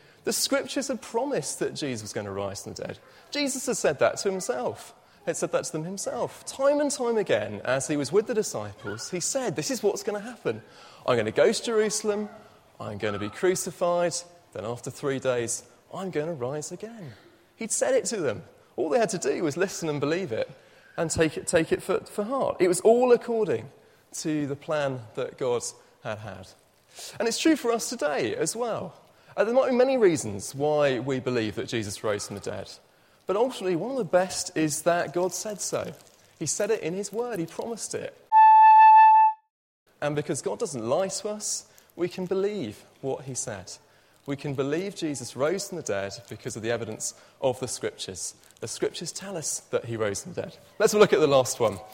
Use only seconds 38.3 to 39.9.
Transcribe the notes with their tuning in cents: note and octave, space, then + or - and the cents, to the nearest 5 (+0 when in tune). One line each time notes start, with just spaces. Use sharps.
A5 -10